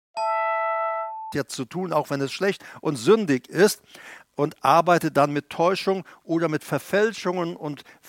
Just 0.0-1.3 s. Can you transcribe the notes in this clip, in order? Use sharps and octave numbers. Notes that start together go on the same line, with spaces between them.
E5 A5